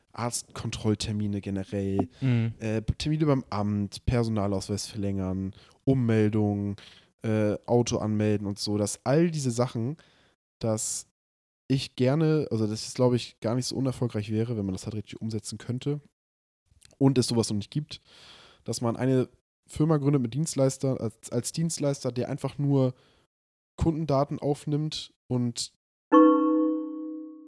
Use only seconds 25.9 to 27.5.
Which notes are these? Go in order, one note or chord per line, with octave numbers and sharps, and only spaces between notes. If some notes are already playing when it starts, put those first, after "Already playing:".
C#4 D#4 B4 A#5 C#6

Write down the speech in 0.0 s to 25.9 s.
Arztkontrolltermine generell, Mhm. äh, Termine beim Amt, Personalausweis verlängern, Ummeldung, äh, Auto anmelden und so, dass all diese Sachen, dass ich gerne, also dass es glaube ich gar nicht so unerfolgreich wäre, wenn man das halt richtig umsetzen könnte und es sowas noch nicht gibt, dass man eine Firma gründet mit Dienstleister, als, als Dienstleister, der einfach nur Kundendaten aufnimmt und